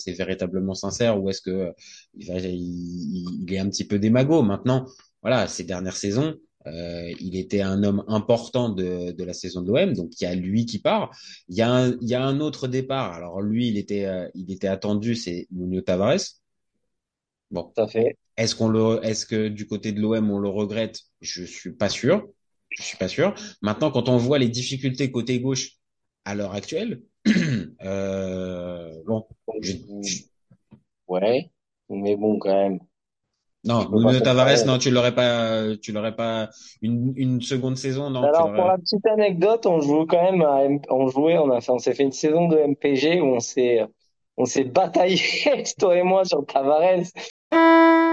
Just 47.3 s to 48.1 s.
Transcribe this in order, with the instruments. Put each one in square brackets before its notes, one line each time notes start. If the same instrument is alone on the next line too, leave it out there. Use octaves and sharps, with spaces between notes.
[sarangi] E4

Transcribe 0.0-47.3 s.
c'est véritablement sincère ou est-ce que il, il, est un petit peu démago. Maintenant, voilà, ces dernières saisons, euh, il était un homme important de, de la saison de l'OM, donc il y a lui qui part. Il y a un, il y a un autre départ. Alors lui, il était, euh, il était attendu, c'est Nuno Tavares. Bon, ça fait. Est-ce qu'on le, est-ce que du côté de l'OM on le regrette? Je suis pas sûr. Je suis pas sûr. Maintenant, quand on voit les difficultés côté gauche à l'heure actuelle, euh, bon, ouais, mais bon quand même. Non, Nuno Tavares, non, tu l'aurais pas, tu l'aurais pas une, une seconde saison, non. Alors pour la petite anecdote, on joue quand même, à, on jouait, on a fait, on s'est fait une saison de MPG où on s'est On s'est bataillé, toi et moi, sur Tavares.